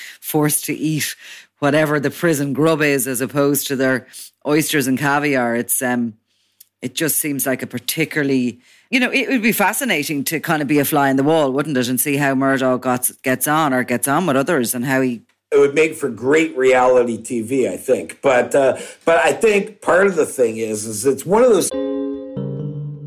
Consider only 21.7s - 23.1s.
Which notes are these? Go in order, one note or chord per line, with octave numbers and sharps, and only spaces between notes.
C#4 G#4 C5
C#3 G3 A#4
D3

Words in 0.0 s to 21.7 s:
forced to eat whatever the prison grub is as opposed to their oysters and caviar it's um it just seems like a particularly you know it would be fascinating to kind of be a fly in the wall wouldn't it and see how Murdaugh gets gets on or gets on with others and how he it would make for great reality TV, I think. But uh, but I think part of the thing is is it's one of those